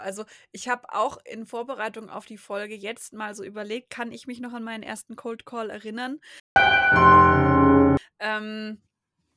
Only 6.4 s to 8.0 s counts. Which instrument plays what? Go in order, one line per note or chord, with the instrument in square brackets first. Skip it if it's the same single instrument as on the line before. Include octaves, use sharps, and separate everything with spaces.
[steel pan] G5 [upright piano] F#6
[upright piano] F1 C6
[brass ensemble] C#3